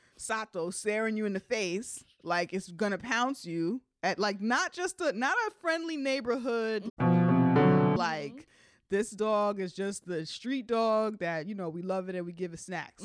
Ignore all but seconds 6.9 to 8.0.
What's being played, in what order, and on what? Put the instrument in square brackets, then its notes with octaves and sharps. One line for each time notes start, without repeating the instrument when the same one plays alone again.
[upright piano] B2 [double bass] F3
[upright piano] C3
[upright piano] D3 [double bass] F#3